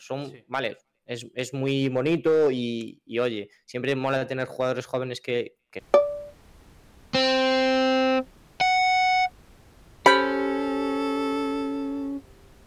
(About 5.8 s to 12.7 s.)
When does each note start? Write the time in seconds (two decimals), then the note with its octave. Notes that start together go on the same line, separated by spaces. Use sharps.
5.94 D5
7.15 C4
8.61 F#5
10.06 C#4 G4 A4 C5 B5 G6